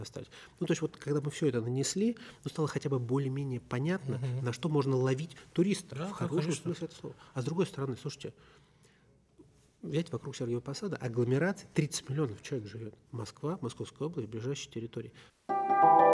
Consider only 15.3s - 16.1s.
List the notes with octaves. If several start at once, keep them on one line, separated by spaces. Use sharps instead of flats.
G4
G4
E3
D5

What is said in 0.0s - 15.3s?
остались. Ну, то есть вот когда мы все это нанесли, ну, стало хотя бы более-менее понятно, угу. на что можно ловить туристов, да, в хорошем смысле этого слова. А с другой стороны, слушайте, взять вокруг Сергеева Посада, агломерация, 30 миллионов человек живет. Москва, Московская область, ближайшие территории.